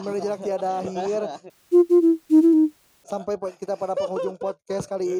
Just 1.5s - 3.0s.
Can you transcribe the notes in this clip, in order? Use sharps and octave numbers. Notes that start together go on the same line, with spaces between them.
F4
F4
E4
D#4
E4
D#4